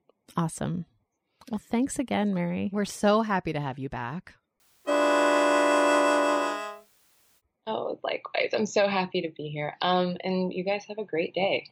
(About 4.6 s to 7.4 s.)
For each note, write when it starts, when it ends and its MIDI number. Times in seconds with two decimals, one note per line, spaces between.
4.88 6.78 56
4.88 6.60 62
4.88 6.53 65
4.88 6.53 66
4.88 6.53 71
4.88 6.78 76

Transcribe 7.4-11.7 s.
Oh, likewise. I'm so happy to be here. Um, and you guys have a great day.